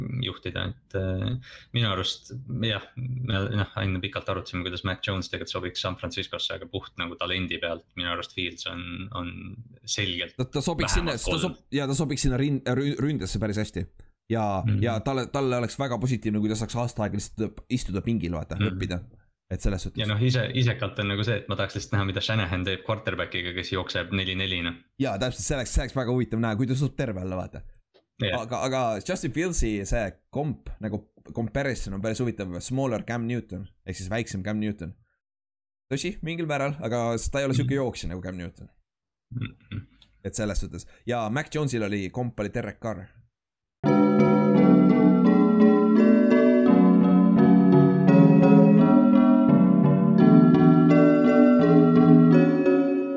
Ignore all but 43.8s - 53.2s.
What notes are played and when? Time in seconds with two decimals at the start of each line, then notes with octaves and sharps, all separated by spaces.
43.84 D3 G#3 D4 F#4 B4
44.19 D3 G#3 D4 F#4 B4
44.55 F#3 B3 D4 A4
44.89 F#3 B3 D4 A4
45.25 A3 D4 G#4
45.60 A3 D4 G#4
45.95 B3 F#4 A4 D5
46.30 B3 F#4 A4 D5
46.66 F#3 A3 C#4
47.01 F#3 A3 C#4
47.36 D3 F#3 C#4 F#4
47.72 D3 F#3 C#4 F#4
48.07 E3 G#3 C#4 G#4 C#5
48.42 E3 G#3 C#4 G#4 C#5
48.77 G#3 B3 D4
49.13 G#3 B3 D4
49.48 D3 F#3 A3
49.84 D3 F#3 A3
50.18 E3 B3 D4 F#4
50.54 E3 B3 D4 F#4
50.89 B3 D4 A4 D5
51.24 B3 D4 A4 D5
51.59 E3 B3 D4 G#4
51.95 E3 B3 D4 G#4
52.31 C#4 F#4 C#5
52.66 C#4 F#4 C#5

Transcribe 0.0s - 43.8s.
juhtida, et äh, minu arust jah, me noh, enne pikalt arutasime, kuidas Mac Jones tegelikult sobiks San Franciscosse, aga puht nagu talendi pealt minu arust Fields on, on selgelt. ta, ta sobiks sinna, ta sob-, ja ta sobiks sinna rind-, ründesse päris hästi ja mm, -hmm. ja talle, talle oleks väga positiivne, kui ta saaks aasta aega lihtsalt istuda pingil, vaata mm, -hmm. õppida et selles suhtes. ja noh, ise, isekalt on nagu see, et ma tahaks lihtsalt näha, mida Shanahan teeb quarterback'iga, kes jookseb neli-neli noh. ja täpselt, see oleks, see oleks väga huvitav näha, kui ta suhtub terve olla, vaata yeah.. aga, aga Justin Fieldsi see komp nagu comparison on päris huvitav, smaller Cam Newton ehk siis väiksem Cam Newton. tõsi, mingil määral, aga ta ei ole sihuke jooksja nagu Cam Newton mm. -hmm. et selles suhtes ja Mac Jones'il oli komp oli Derek Carr.